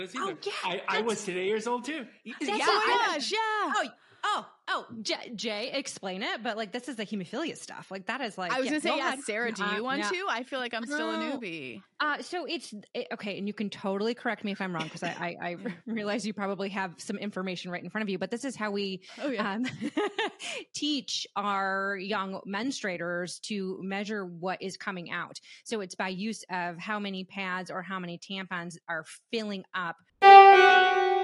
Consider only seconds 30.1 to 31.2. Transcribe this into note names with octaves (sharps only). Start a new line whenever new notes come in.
G4
F#4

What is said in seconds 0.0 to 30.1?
Oh, yeah, I, I was today years old too. yeah, oh my gosh, yeah. Oh, oh, Oh, Jay, Jay, explain it. But like, this is the hemophilia stuff. Like, that is like. I was gonna say, yeah, Sarah, do you uh, want to? I feel like I'm still a newbie. Uh, so it's it, okay, and you can totally correct me if I'm wrong because I, I, I, realize you probably have some information right in front of you. But this is how we oh, yeah. um, teach our young menstruators to measure what is coming out. So it's by use of how many pads or how many tampons are filling up